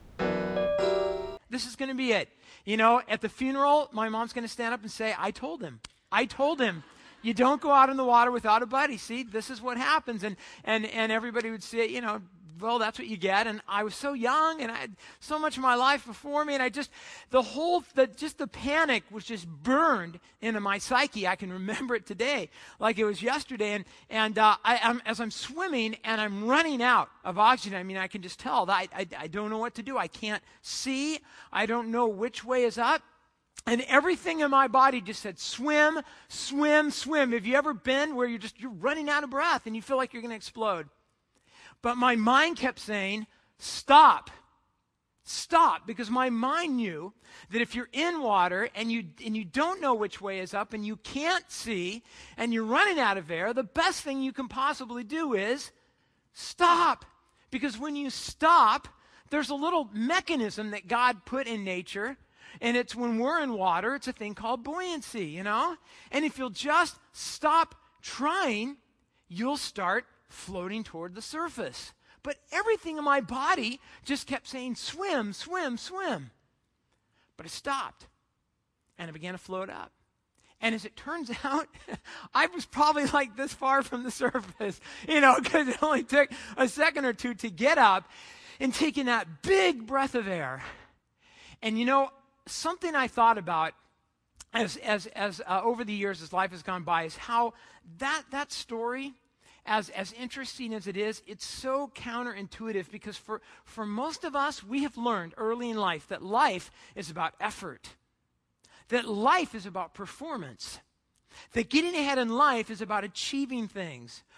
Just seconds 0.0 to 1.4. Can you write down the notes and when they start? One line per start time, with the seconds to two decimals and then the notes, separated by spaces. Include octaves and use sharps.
0.19 F#2 E3 B3 D4
0.56 D5
0.79 F#3 E4 G4 A#4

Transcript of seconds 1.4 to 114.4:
This is going to be it. You know, at the funeral, my mom's going to stand up and say, I told him. I told him you don't go out in the water without a buddy. See, this is what happens. And, and, and everybody would say, you know, well, that's what you get. And I was so young and I had so much of my life before me. And I just, the whole, the, just the panic was just burned into my psyche. I can remember it today like it was yesterday. And, and uh, I, I'm, as I'm swimming and I'm running out of oxygen, I mean, I can just tell that I, I, I don't know what to do. I can't see. I don't know which way is up. And everything in my body just said, swim, swim, swim. Have you ever been where you're just, you're running out of breath and you feel like you're going to explode? But my mind kept saying, stop. Stop, because my mind knew that if you're in water and you, and you don't know which way is up and you can't see and you're running out of air, the best thing you can possibly do is stop. Because when you stop, there's a little mechanism that God put in nature and it's when we're in water, it's a thing called buoyancy, you know? And if you'll just stop trying, you'll start floating toward the surface. But everything in my body just kept saying, swim, swim, swim. But I stopped and I began to float up. And as it turns out, I was probably like this far from the surface, you know, because it only took a second or two to get up and taking that big breath of air. And you know, something I thought about as, as, as uh, over the years, as life has gone by, is how that, that story, as, as interesting as it is, it's so counterintuitive because for, for most of us, we have learned early in life that life is about effort that life is about performance, that getting ahead in life is about achieving things.